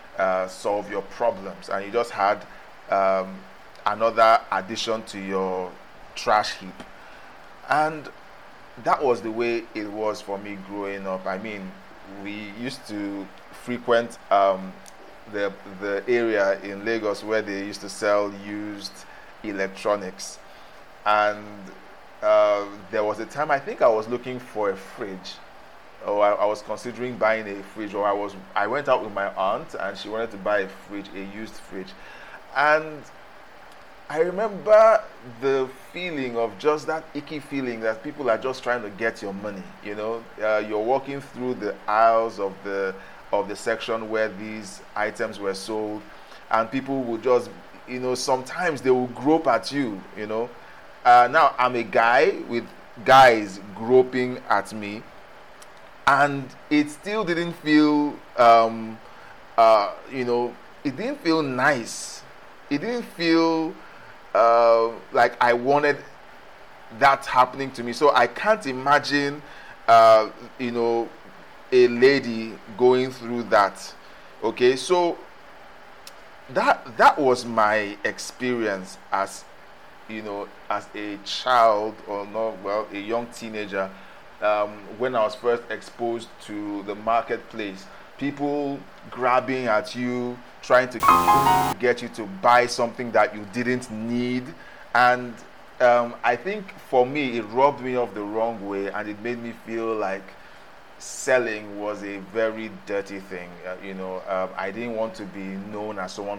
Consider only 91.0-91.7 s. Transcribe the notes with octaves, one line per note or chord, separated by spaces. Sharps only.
C#6
F2 C6 D#6
G#5 C6
C#3
F#5 A#5